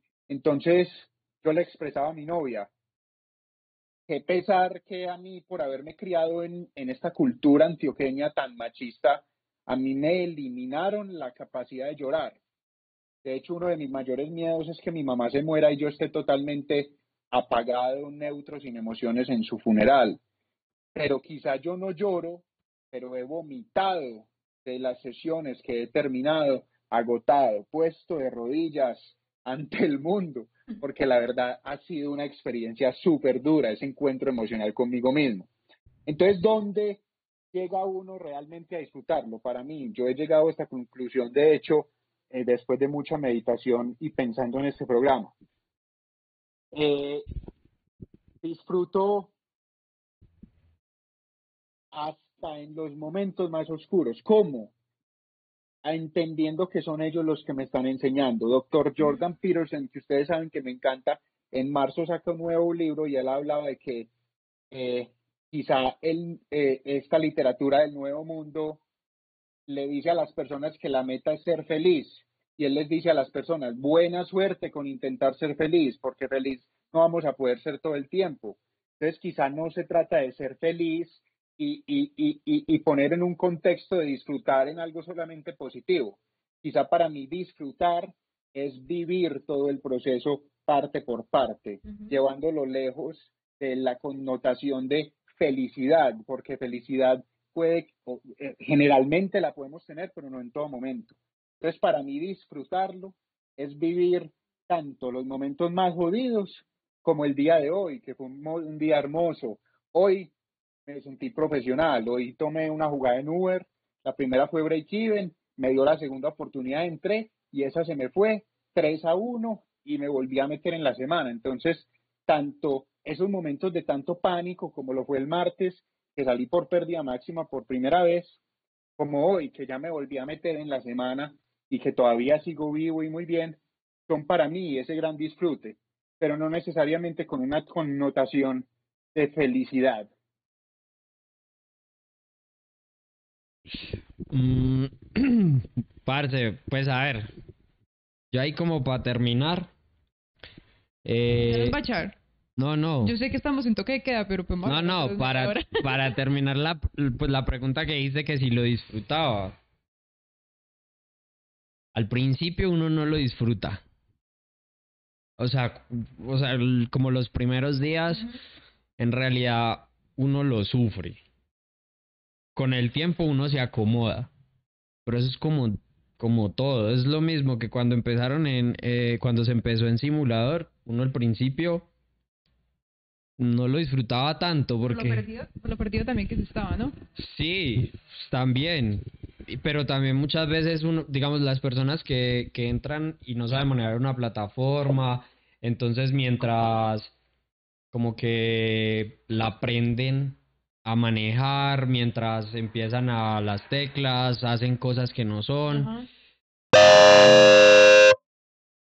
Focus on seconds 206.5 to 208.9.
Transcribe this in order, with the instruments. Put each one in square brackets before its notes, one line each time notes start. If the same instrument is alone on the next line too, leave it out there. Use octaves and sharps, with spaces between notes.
[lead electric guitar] C5 D#5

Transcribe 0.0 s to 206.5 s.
entonces yo le expresaba a mi novia, qué pesar que a mí, por haberme criado en, en esta cultura antioqueña tan machista, a mí me eliminaron la capacidad de llorar. De hecho, uno de mis mayores miedos es que mi mamá se muera y yo esté totalmente apagado, neutro, sin emociones en su funeral. Pero quizá yo no lloro, pero he vomitado de las sesiones que he terminado agotado, puesto de rodillas ante el mundo, porque la verdad ha sido una experiencia súper dura, ese encuentro emocional conmigo mismo. Entonces, ¿dónde llega uno realmente a disfrutarlo? Para mí, yo he llegado a esta conclusión, de hecho, eh, después de mucha meditación y pensando en este programa. Eh, disfruto hasta en los momentos más oscuros. ¿Cómo? Entendiendo que son ellos los que me están enseñando. Doctor Jordan Peterson, que ustedes saben que me encanta, en marzo saca un nuevo libro y él hablaba de que eh, quizá el, eh, esta literatura del nuevo mundo le dice a las personas que la meta es ser feliz y él les dice a las personas, buena suerte con intentar ser feliz, porque feliz no vamos a poder ser todo el tiempo. Entonces quizá no se trata de ser feliz y, y, y, y, poner en un contexto de disfrutar en algo solamente positivo. Quizá para mí disfrutar es vivir todo el proceso parte por parte, llevándolo lejos de la connotación de felicidad, porque felicidad puede, eh, generalmente la podemos tener, pero no en todo momento. Entonces, para mí disfrutarlo es vivir tanto los momentos más jodidos como el día de hoy, que fue un, día hermoso. Hoy me sentí profesional, hoy tomé una jugada en Uber, la primera fue break-even, me dio la segunda oportunidad, entré y esa se me fue 3 a 1 y me volví a meter en la semana. Entonces, tanto esos momentos de tanto pánico como lo fue el martes que salí por pérdida máxima por primera vez, como hoy, que ya me volví a meter en la semana y que todavía sigo vivo y muy bien, son para mí ese gran disfrute, pero no necesariamente con una connotación de felicidad. Mm, parce, pues a ver. Yo ahí como para terminar. ¿Ya Eh, echar? no, no. Yo sé que estamos en toque de queda, pero pues No, no, para, para terminar la, pues la pregunta que hice que si lo disfrutaba. Al principio uno no lo disfruta. O sea, o sea, como los primeros días, en realidad uno lo sufre. Con el tiempo uno se acomoda. Pero eso es como, como todo. Es lo mismo que cuando empezaron en, eh, cuando se empezó en simulador, uno al principio no lo disfrutaba tanto Por porque... lo perdido, por lo perdido también que se estaba, ¿no? Sí, también. Pero también muchas veces, uno, digamos, las personas que, que entran y no saben manejar una plataforma, entonces mientras como que la aprenden a manejar, mientras empiezan a las teclas, hacen cosas que no son.